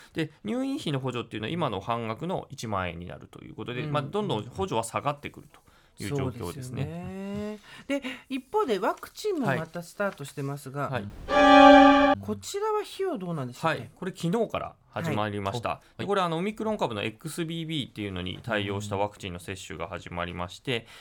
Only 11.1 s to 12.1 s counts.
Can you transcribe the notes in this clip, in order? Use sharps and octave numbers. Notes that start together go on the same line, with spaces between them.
C#4 D5 G5 G#5